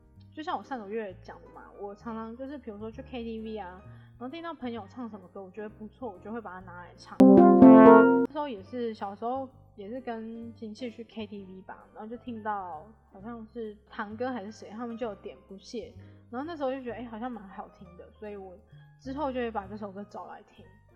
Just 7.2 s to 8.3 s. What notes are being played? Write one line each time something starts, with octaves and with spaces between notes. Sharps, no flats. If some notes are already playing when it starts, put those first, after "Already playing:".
Already playing: G3 C4
F4
A3 C4
A#4